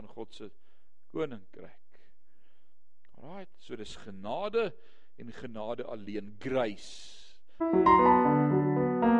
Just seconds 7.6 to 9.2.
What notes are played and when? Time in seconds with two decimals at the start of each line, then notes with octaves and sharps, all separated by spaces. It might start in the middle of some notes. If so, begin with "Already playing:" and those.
Already playing: E4
7.73 F#3
7.86 A#5 C6
7.99 B3
8.05 A5 B5
8.25 D3
8.51 F#3
8.76 B3
9.02 A#3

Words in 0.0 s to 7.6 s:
aan God se koninkryk. Alraait, so dis genade en genade alleen, grace.